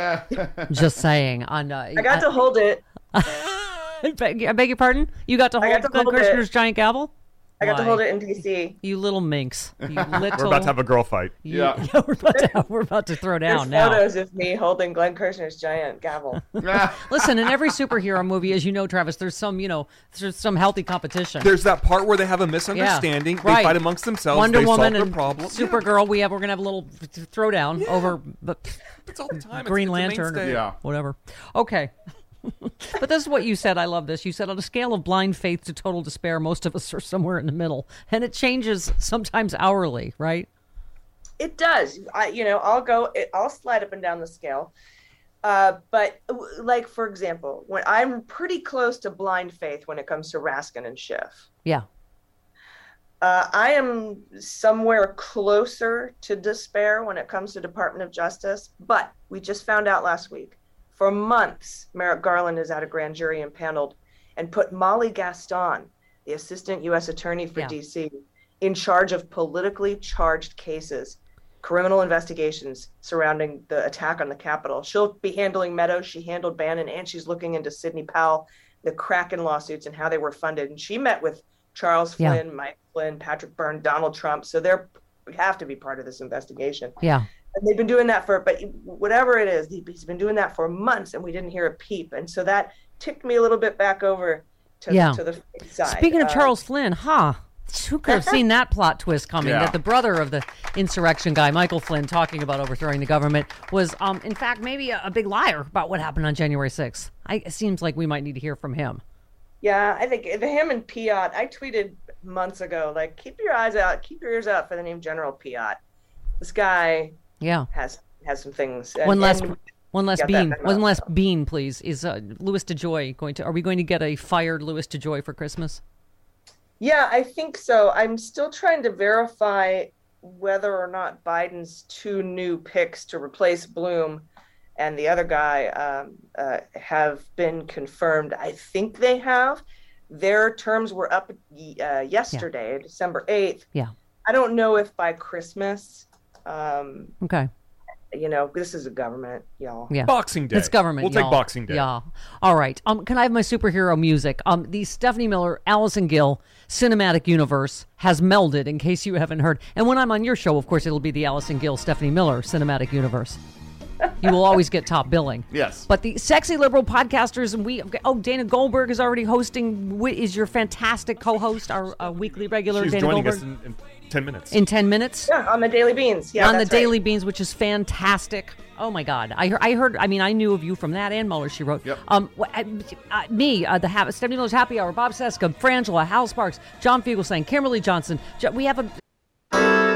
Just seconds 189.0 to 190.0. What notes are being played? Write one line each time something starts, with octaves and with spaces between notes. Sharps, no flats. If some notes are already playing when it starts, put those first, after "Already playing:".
G3 C4 E4 F#4 A4 A#4